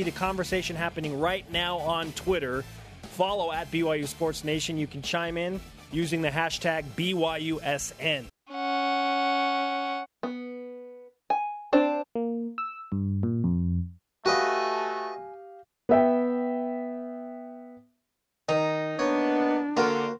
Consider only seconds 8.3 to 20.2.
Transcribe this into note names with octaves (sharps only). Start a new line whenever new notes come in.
C#4 F#5
B3
G#5
C4 D4 C5
A#3
E6
G2
A#2
F2
A3 F#4 G4 B4 D#5 F5 G#5
B3 E5 G5
D#3 D#4
A#3 B3 D4 C#5
D3 A#3 C4 F4 F#4 A#4